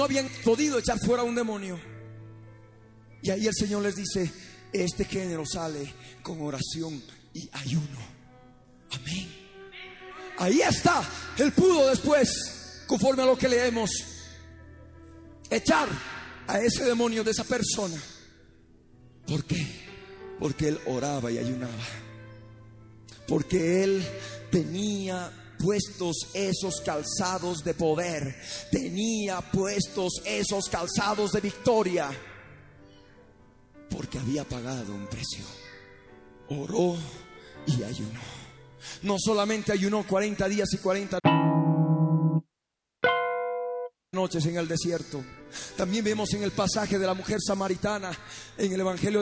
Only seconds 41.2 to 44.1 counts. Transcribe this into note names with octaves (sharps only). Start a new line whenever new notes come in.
D#3 E3 C#4 D#5 A5 B5
B4 F5 C6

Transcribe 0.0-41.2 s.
habían podido echar fuera un demonio. Y ahí el Señor les dice, este género sale con oración y ayuno. Amén. Ahí está. Él pudo después, conforme a lo que leemos, echar a ese demonio de esa persona. ¿Por qué? Porque él oraba y ayunaba. Porque él tenía puestos esos calzados de poder. Tenía puestos esos calzados de victoria porque había pagado un precio. Oró y ayunó. No solamente ayunó 40 días y 40